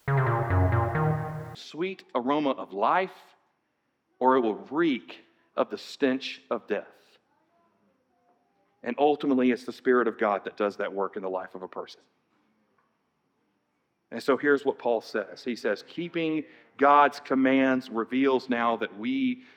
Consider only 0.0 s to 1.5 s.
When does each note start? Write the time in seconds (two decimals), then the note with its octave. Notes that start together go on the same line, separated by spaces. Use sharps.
0.08 C#3
0.17 C3
0.26 A#2
0.50 F#2
0.72 A#2
0.95 D#3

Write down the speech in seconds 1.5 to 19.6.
sweet aroma of life or it will reek of the stench of death. And ultimately, it's the Spirit of God that does that work in the life of a person. And so here's what Paul says He says, Keeping God's commands reveals now that we